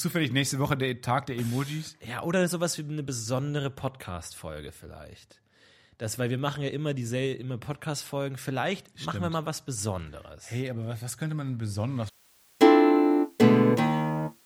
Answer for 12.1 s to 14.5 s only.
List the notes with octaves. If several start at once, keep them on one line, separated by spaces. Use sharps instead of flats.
C4 D4 E4 F4 A4
B2 D3 G#3 A3 B3
D#2 D#3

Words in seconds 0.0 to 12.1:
zufällig nächste Woche der Tag der Emojis. Ja, oder sowas wie eine besondere Podcast-Folge vielleicht. Das, weil wir machen ja immer dieselbe, immer Podcast-Folgen. Vielleicht machen wir mal was Besonderes. Hey, aber was, was könnte man denn besonders